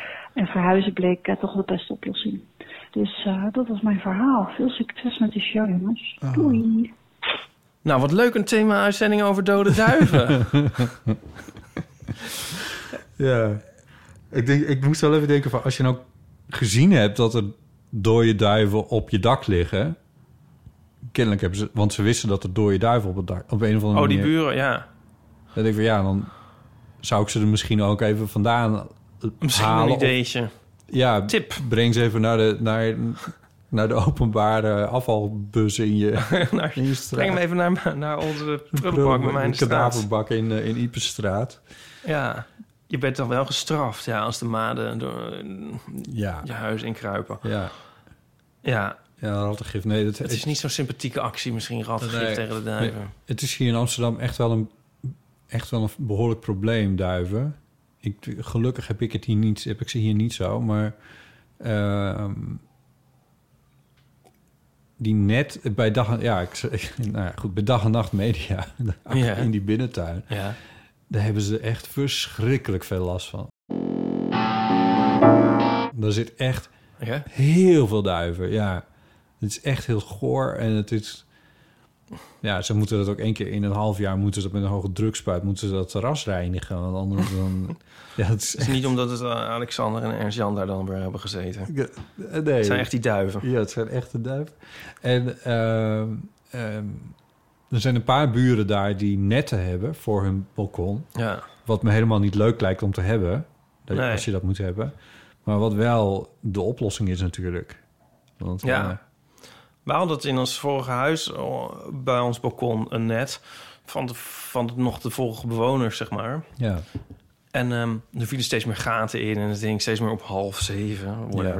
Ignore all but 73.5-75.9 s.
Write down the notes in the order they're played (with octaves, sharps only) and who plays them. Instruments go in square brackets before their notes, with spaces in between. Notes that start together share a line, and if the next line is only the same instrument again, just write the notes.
[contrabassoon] F1
[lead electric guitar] B1 A2
[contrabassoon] F#2
C#2
[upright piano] A#2 D4 E4
[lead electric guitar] C4 A#4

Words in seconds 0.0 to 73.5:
En verhuizen bleek uh, toch de beste oplossing. Dus dat was mijn verhaal. Veel succes met de show, jongens. Oh. Doei. Nou, wat leuk een thema-uitzending over dode duiven. ja. Ik, denk, ik moest wel even denken van... als je nou gezien hebt dat er dode duiven op je dak liggen. Kennelijk hebben ze... Want ze wisten dat er dode duiven op het dak... Op een of andere Oh, die manier... buren, ja. Dan denk ik van ja, dan zou ik ze er misschien ook even vandaan Misschien halen. een of- ideetje. Ja, Tip. breng ze even naar de, naar, naar de openbare afvalbus in je, Nou, in je straat. Breng hem even naar, naar onze prullenbak bij mij in de straat. kadaverbak in, eh, in Ipenstraat. Ja, je bent dan wel gestraft ja, als de maden door Ja, je huis inkruipen. ja. Ja, Ja, rattengift. Nee, dat, het is niet zo'n sympathieke actie misschien, rattengift Nee. tegen de duiven. Het is hier in Amsterdam echt wel een, echt wel een behoorlijk probleem, duiven. Ik, gelukkig heb ik, het hier niet, heb ik ze hier niet zo, maar... ehm, die net bij dag en... Ja, ik, nou ja, goed, bij dag en nacht media, Ja. in die binnentuin... Ja. daar hebben ze echt verschrikkelijk veel last van.